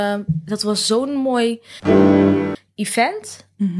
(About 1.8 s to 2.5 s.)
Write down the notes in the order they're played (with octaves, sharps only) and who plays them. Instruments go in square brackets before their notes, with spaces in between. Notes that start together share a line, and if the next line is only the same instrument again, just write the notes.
[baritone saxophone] G2 [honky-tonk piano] D#3 A3 E4